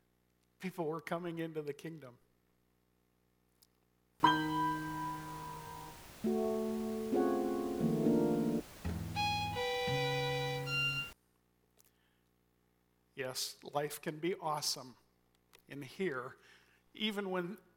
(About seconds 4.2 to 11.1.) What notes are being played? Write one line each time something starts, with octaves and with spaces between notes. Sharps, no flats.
D#3 B5 G6 G7
A3 F#4
C4 C#4 F4 G#4 C#5 F#5
D#3 F3 A3 A#3
A#3 D4 F4 A#4
E2 G#2
G#5
B4 G5
C#3
F6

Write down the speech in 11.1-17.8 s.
Yes, life can be awesome in here, even when